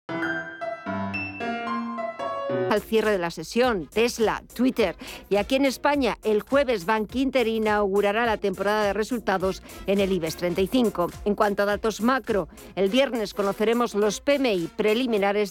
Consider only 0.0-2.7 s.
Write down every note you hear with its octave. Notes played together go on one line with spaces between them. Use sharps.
E3
G6
E5
G2
E7
A#3
C6
E5
C#5
B2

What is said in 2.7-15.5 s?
al cierre de la sesión, Tesla, Twitter. Y aquí en España, el jueves Bank Inter inaugurará la temporada de resultados en el IBEX 35. En cuanto a datos macro, el viernes conoceremos los PMI preliminares